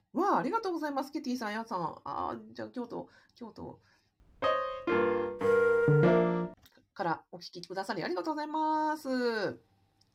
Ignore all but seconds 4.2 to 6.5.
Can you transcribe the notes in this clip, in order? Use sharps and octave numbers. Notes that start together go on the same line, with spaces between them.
C5 C#5 D#5
G2 A#3 F4
G2 A#4
D3
F3 A#3 D4 E4